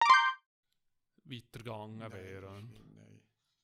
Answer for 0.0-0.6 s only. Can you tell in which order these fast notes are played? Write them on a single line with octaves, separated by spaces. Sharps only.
A#5 D6 C6 G6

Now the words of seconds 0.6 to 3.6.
weitergegangen Nein, wären? nicht, nein.